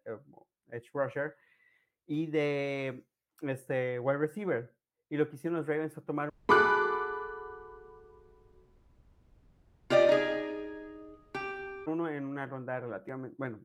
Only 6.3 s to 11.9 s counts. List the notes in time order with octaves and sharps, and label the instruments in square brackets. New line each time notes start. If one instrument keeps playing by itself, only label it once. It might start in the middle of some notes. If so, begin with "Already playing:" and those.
[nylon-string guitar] F#4 G#4 A4 [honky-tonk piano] B5 D6 F#6
[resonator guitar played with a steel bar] F4 G4 D5 D#5
D#4 G#4
G4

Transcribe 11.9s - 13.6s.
uno en una ronda relativamente, bueno,